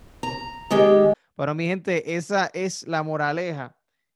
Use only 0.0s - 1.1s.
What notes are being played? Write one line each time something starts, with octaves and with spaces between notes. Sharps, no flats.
A#5
D#3 G#3 G4